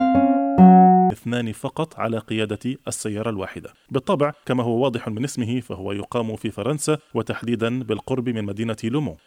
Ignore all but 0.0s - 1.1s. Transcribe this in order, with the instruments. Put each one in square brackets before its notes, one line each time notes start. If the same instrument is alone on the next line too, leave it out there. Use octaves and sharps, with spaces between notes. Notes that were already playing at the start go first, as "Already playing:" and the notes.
Already playing: [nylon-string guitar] C4 F5
C#4
F#3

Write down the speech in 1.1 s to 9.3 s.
اثنان فقط على قيادة السيارة الواحدة. بالطبع كما هو واضح من اسمه فهو يقام في فرنسا وتحديدا بالقرب من مدينة لومو.